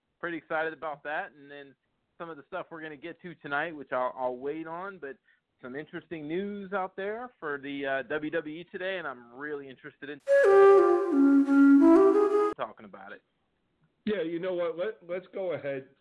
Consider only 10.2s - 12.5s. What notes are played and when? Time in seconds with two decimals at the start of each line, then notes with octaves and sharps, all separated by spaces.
10.28 C#5
10.45 G4
10.78 F4
11.12 C#4
11.45 C#4
11.79 E4
11.96 G4
12.13 G#4
12.30 G#4